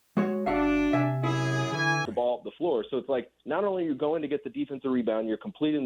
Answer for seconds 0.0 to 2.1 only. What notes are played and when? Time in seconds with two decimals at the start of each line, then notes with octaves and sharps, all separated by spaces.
0.17 G#3 F#4 C#5
0.46 G1 D4 F#4 E5 F5
0.93 C3 E5 G#5
1.23 F#2 E4 G#4
1.72 D3 E3 G#5